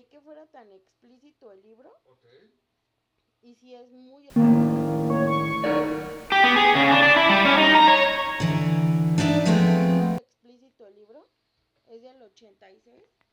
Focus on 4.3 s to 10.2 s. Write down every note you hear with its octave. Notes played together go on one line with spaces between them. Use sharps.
A2 D#3 A#3
C#5
C#6
D#4 A#4 D5
G4
B3
G#4
C#3
D4
D4
E4
G3
C#4
D#4
A#5
C#5
D3 E3
D4 D#4 D5 E5 A5
F3 G#3 A3 B3 C4